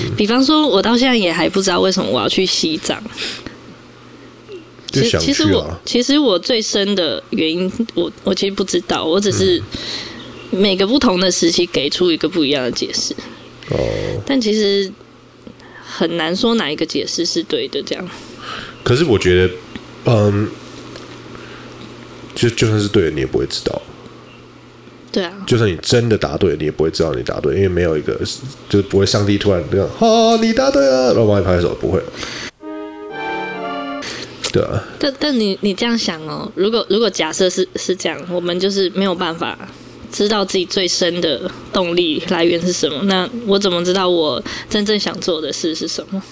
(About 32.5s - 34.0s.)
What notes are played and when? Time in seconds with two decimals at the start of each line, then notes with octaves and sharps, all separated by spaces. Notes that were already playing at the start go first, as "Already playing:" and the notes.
32.64 D#4 G#4
33.11 D3 F#3 E4 A#4 G5 A5
33.57 C#4 D5 F5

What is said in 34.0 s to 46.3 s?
对啊。但但你你这样想哦，如果如果假设是是这样，我们就是没有办法知道自己最深的动力来源是什么，那我怎么知道我真正想做的事是什么？